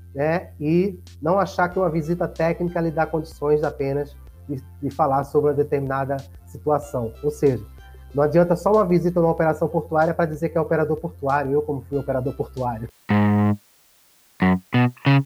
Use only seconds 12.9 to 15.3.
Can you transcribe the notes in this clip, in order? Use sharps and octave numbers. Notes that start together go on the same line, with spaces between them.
G#2
F#2
B2
C#3